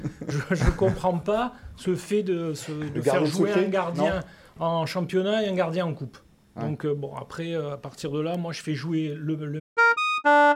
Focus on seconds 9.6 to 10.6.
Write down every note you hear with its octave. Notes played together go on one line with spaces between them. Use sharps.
A#4
D#6
D4